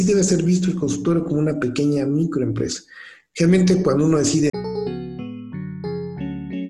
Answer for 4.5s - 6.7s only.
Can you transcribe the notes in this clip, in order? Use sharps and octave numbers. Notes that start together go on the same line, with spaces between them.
C#2 B2 F#3 G#4
A4
G#4
C#2 C#3 F3 B3 F#4
A2 G#3 B3
F#2 D3 F#3
F#2 C#3 F3 G#4
D2 D3 F#3 A3 C#4
F#3 A3 C#4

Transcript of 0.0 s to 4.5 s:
debe ser visto el consultorio como una pequeña microempresa. Realmente cuando uno decide